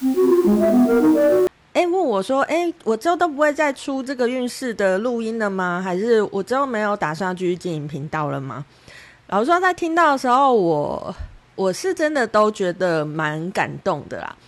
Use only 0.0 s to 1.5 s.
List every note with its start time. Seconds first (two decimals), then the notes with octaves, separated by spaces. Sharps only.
0.02 C4
0.15 F#4
0.29 F4
0.46 G#3
0.60 E5
0.71 B3
0.87 A#4
1.01 D#4
1.15 D5
1.30 F#4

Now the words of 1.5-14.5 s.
哎，问我说，哎，我之后都不会再出这个运势的录音了吗？还是我之后没有打算继续经营频道了吗？老实说，在听到的时候，我我是真的都觉得蛮感动的啦。